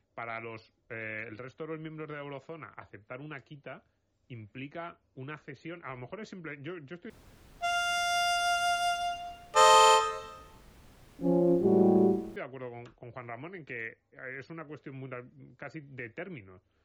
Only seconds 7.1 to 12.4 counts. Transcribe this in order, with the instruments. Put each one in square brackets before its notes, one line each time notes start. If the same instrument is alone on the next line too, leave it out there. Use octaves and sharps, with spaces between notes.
[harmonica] F5
A4 C5 D#5
[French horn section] F3 C#4
A2 G3 G#3 F#4 G4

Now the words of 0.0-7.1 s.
para los eh, el resto de los miembros de la eurozona aceptar una quita implica una cesión. A lo mejor es simple. Yo, yo estoy